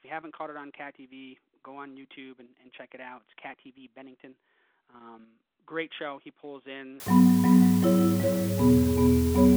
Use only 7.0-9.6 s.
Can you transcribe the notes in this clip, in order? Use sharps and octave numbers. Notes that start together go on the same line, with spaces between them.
G#2 F#3 B3
G#2 F#3 B3
G#2 F#3 E4 C#5
G#2 F#3 E4 C#5
E2 B2 B3 G#4
E2 B2 B3 G#4
F#3 B3 G#4 C#5